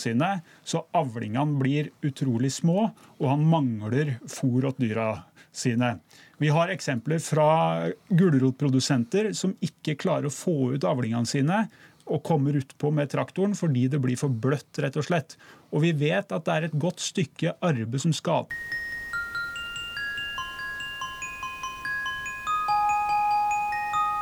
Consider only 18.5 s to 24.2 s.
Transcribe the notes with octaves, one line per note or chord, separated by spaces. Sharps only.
A#6
A#6
A#6
F6
F6
F7
F7
G#6
F7
C6
G#6
F7
C6
D#7
C6
C6
G#6
C6
D#7
D#6
G#5
D#7
G#5
G#5
D#7
A#6
D#6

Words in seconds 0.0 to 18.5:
sine, så avlingene blir utrolig små, og han mangler fôr til dyra sine. Vi har eksempler fra gulrotprodusenter som ikke klarer å få ut avlingene sine og kommer utpå med traktoren fordi det blir for bløtt, rett og slett. Og vi vet at det er et godt stykke arbeid som skal